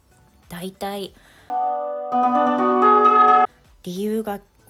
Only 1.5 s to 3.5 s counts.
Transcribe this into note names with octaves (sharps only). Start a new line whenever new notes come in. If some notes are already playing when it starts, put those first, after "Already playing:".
Already playing: B3 D4
B3
B3
D4
D4
F#4
G#4
G#4
G#4